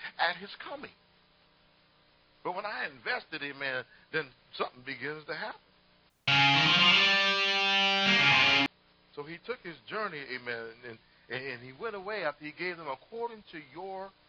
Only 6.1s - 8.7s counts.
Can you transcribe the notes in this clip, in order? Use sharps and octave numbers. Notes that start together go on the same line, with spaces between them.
C#3
D#3
F3
F3
G3
A#3
C#3
C3
C#3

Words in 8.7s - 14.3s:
So he took his journey, amen, and, and he went away after he gave them according to your